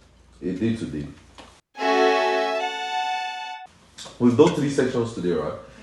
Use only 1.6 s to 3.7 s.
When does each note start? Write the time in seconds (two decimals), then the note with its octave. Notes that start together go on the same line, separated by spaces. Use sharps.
1.78 A3 C#4 F#4 A4 E5 G#5
2.60 F#5 A5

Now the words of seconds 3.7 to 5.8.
We've done three sections today, right?